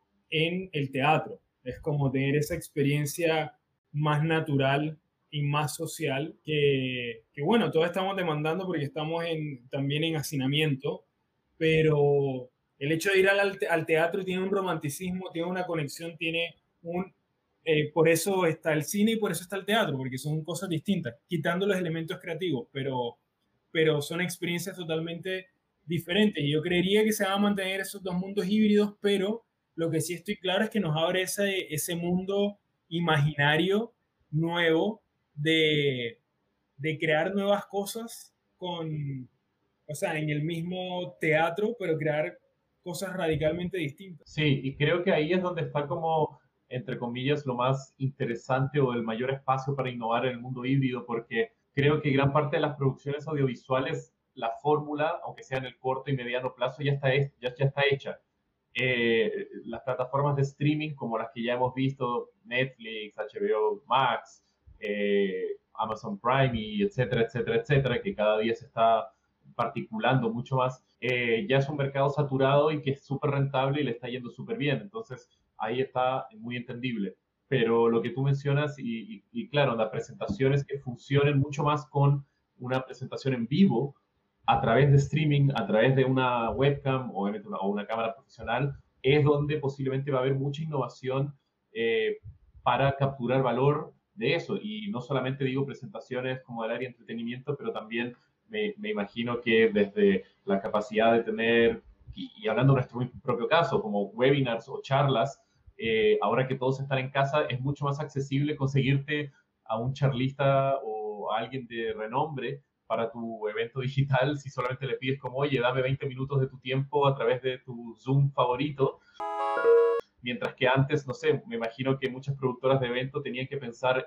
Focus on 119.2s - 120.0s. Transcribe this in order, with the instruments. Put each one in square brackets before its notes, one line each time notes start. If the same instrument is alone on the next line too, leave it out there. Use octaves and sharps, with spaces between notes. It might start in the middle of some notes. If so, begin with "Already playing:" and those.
Already playing: [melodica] E4 G#4
C#5
[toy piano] B4
A#4
[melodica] C#5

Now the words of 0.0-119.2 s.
en el teatro. Es como tener esa experiencia más natural y más social que, bueno, todos estamos demandando porque estamos en, también en hacinamiento, pero el hecho de ir al, al teatro tiene un romanticismo, tiene una conexión, tiene un... Eh, por eso está el cine y por eso está el teatro, porque son cosas distintas, quitando los elementos creativos, pero, pero son experiencias totalmente diferentes. Y yo creería que se van a mantener esos dos mundos híbridos, pero lo que sí estoy claro es que nos abre ese, mundo imaginario nuevo de, de crear nuevas cosas con, o sea, en el mismo teatro, pero crear cosas radicalmente distintas. Sí, y creo que ahí es donde está como, entre comillas, lo más interesante o el mayor espacio para innovar en el mundo híbrido, porque creo que gran parte de las producciones audiovisuales, la fórmula, aunque sea en el corto y mediano plazo, ya está, ya, ya está hecha. Eh, las plataformas de streaming como las que ya hemos visto, Netflix, HBO Max, eh, Amazon Prime y etcétera, etcétera, etcétera, que cada día se está particulando mucho más, eh, ya es un mercado saturado y que es súper rentable y le está yendo súper bien. Entonces, ahí está muy entendible. Pero lo que tú mencionas, y, y claro, las presentaciones que funcionen mucho más con una presentación en vivo, a través de streaming, a través de una webcam o una, cámara profesional, es donde posiblemente va a haber mucha innovación eh, para capturar valor de eso. Y no solamente digo presentaciones como el área de entretenimiento, pero también me, me imagino que desde la capacidad de tener, y, hablando de nuestro propio caso, como webinars o charlas, eh, ahora que todos están en casa, es mucho más accesible conseguirte a un charlista o a alguien de renombre para tu evento digital si solamente le pides como, oye, dame 20 minutos de tu tiempo a través de tu Zoom favorito,